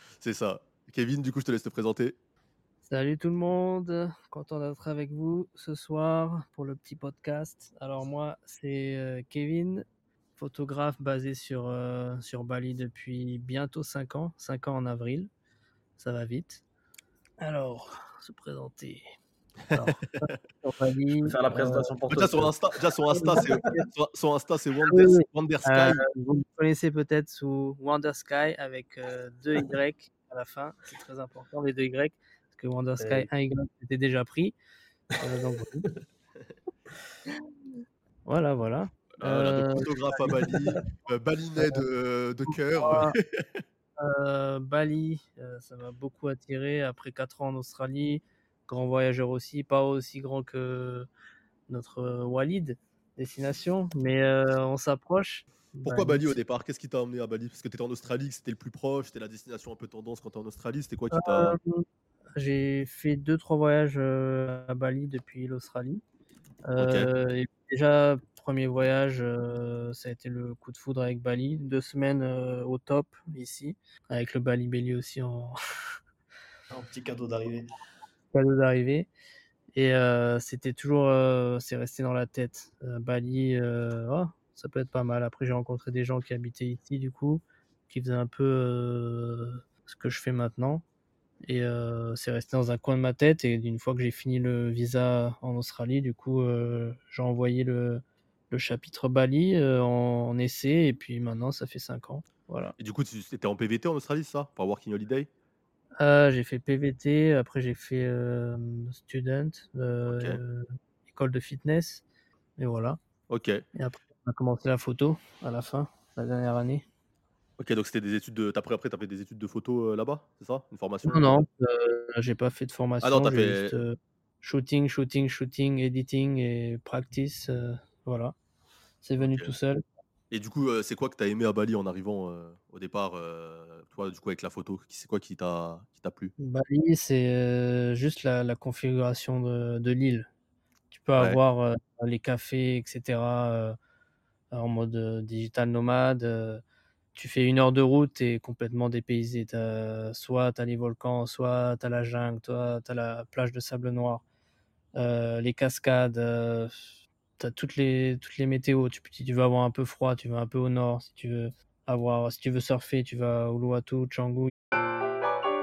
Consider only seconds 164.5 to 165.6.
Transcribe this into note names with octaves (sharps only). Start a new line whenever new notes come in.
A#2 C5 A5 E6 F#6 D7
G4 E5
B4 C#5 D5 G#5 A#5 D6
D4 G4 C#5 C#6 F7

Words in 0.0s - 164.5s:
C'est ça. Kevin, du coup, je te laisse te présenter. Salut tout le monde, content d'être avec vous ce soir pour le petit podcast. Alors moi, c'est euh, Kevin, photographe basé sur, euh, sur Bali depuis bientôt 5 ans, 5 ans en avril. Ça va vite. Alors, se présenter. Alors, faire la présentation pour toi. Déjà, son Insta, déjà son Insta, c'est, son Insta, c'est Wonder, Wonder Sky. Euh, vous me connaissez peut-être sous Wonder Sky avec euh, deux Y à la fin. C'est très important, les deux Y. Parce que Wonder Sky, un Y était déjà pris. donc, voilà, voilà. Euh, photographe à Bali, euh, Balinet de, de cœur. Euh, Bali, ça m'a beaucoup attiré. Après 4 ans en Australie, grand voyageur aussi, pas aussi grand que notre Walid, destination, mais on s'approche. Pourquoi Bali, au départ? Qu'est-ce qui t'a emmené à Bali? Parce que tu étais en Australie, c'était le plus proche, c'était la destination un peu tendance quand tu es en Australie. C'était quoi qui t'a. J'ai fait 2-3 voyages à Bali depuis l'Australie. Déjà, premier voyage, euh, ça a été le coup de foudre avec Bali. Deux semaines euh, au top ici, avec le Bali Belly aussi en. Un petit cadeau d'arrivée. Cadeau d'arrivée. Et euh, c'était toujours, c'est resté dans la tête. Bali, oh, ça peut être pas mal. Après, j'ai rencontré des gens qui habitaient ici, du coup, qui faisaient un peu ce que je fais maintenant. Et c'est resté dans un coin de ma tête. Et une fois que j'ai fini le visa en Australie, du coup, j'ai envoyé le, le chapitre Bali euh, en, essai et puis maintenant ça fait 5 ans. Voilà. Et du coup, tu étais en PVT en Australie, ça Pour Working Holiday? Euh, J'ai fait PVT, après j'ai fait euh, Student, école de fitness, et voilà. Ok. Et après, on a commencé la photo à la fin, la dernière année. Ok, donc c'était des études de. Après, après, tu as fait des études de photo là-bas, c'est ça? Une formation? Non, non, j'ai pas fait de formation. Ah non, t'as fait. Juste, shooting, shooting, shooting, editing et practice. voilà. C'est venu tout seul. Et du coup, c'est quoi que tu as aimé à Bali en arrivant au départ Toi, du coup, avec la photo, c'est quoi qui t'a plu? Bali, c'est juste la, la configuration de, de l'île. Tu peux Ouais. avoir les cafés, etc. en mode digital nomade. Tu fais une heure de route, tu es complètement dépaysé. As, soit tu as les volcans, soit tu as la jungle, soit tu as la plage de sable noir, les cascades tu as toutes les, toutes les météos. Tu, si tu veux avoir un peu froid, tu vas un peu au nord. Si tu veux, avoir, si tu veux surfer, tu vas à Uluwatu, Canggu.